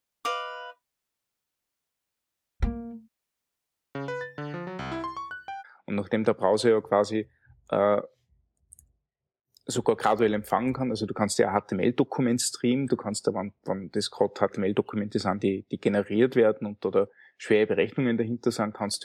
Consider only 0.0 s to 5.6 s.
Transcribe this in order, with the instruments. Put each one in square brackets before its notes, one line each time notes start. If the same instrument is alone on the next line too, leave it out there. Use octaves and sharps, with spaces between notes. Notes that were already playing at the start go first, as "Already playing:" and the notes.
[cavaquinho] B4 D#5 F5 D6
[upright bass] A#3
[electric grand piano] C#3
B4
A6
D3
F3
F#3
C2
E4
C6
C#6
F#6
G5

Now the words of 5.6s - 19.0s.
Und nachdem der Browser ja quasi äh, sogar graduell empfangen kann, also du kannst ja HTML-Dokument streamen, du kannst da, wenn, wenn das gerade HTML-Dokumente sind, die, die generiert werden und da schwere Berechnungen dahinter sind, kannst